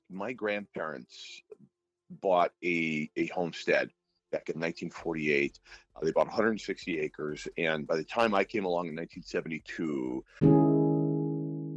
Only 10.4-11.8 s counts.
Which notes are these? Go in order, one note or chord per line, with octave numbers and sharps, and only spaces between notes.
D#3 G#3 C#4 E4 G#4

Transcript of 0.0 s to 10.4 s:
My grandparents bought a a homestead back in 1948. Uh, they bought 160 acres, and by the time I came along in 1972,